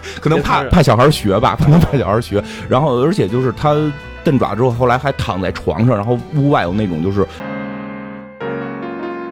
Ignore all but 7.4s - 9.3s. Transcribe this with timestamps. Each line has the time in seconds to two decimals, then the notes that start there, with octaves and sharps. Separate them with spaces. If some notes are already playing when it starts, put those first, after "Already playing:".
Already playing: D#2 C#3 G#3 C5
8.40 C#2 C#3 F#3 A#3 A#4
8.61 F#4
8.82 F4
8.99 D#4
9.03 F4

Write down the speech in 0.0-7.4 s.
可能怕怕小孩学吧， 可能怕小孩学。然后而且就是他蹬爪之后，后来还躺在床上，然后屋外有那种就是